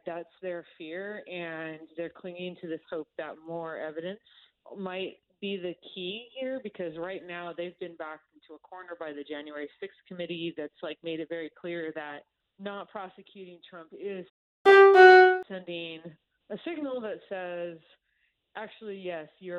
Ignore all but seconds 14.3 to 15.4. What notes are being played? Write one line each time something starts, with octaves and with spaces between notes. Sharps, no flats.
G4
F#4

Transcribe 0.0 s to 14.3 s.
that's their fear, and they're clinging to this hope that more evidence might be the key here because right now they've been backed into a corner by the January 6th committee that's like made it very clear that not prosecuting Trump is